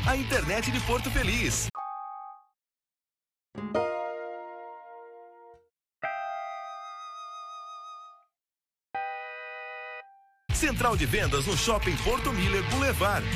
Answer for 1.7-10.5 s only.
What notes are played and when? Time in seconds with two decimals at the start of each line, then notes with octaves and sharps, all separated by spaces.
1.75 G5 G#5 C#6 D#6
3.55 D2 G#3
3.74 F4 A#4 D#5 F5
6.03 E5 F5 G5 D#6
8.95 B4 D#5 G5